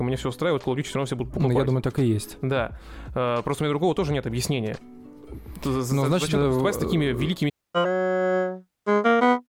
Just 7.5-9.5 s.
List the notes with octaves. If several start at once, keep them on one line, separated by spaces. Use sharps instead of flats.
F3
F#3
G#3
A#3
B3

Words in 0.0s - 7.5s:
мне все устраивает, Call of Duty все равно все будут Ну, покупать. я думаю, так и есть. Да. Э, просто у меня другого тоже нет объяснения. Ну, значит, Зачем выступать с такими великими